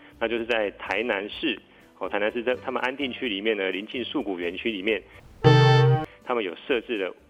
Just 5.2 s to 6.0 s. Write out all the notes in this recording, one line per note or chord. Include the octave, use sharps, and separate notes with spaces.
C3 D#3 A4